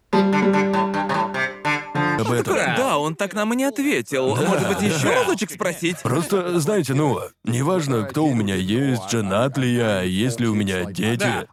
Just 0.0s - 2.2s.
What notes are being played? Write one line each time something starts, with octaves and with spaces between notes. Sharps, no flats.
F3 G3
D3
G3
D3
A2
G2
C3
A2
C3
D3
D3 F3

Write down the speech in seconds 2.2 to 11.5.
об этом. Да. Да, он так нам и не ответил. Может быть, еще разочек спросить? Просто, знаете, ну, неважно, кто у меня есть, женат ли я, есть ли у меня дети, Да.